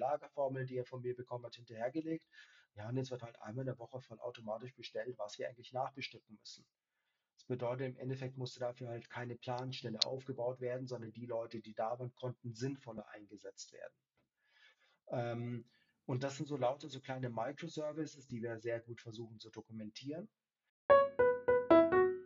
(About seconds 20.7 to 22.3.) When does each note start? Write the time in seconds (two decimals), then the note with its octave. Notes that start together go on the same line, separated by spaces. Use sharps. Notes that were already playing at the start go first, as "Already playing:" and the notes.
20.90 C#5
21.19 B4
21.48 B4
21.70 E4
21.92 F#4